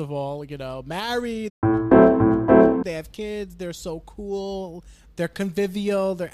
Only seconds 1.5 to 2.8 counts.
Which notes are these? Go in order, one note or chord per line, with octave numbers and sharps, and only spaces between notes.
A2
F#3 A3 C4 E4
A2
F#3 A3 C4 E4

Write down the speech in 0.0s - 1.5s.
of all, you know, married,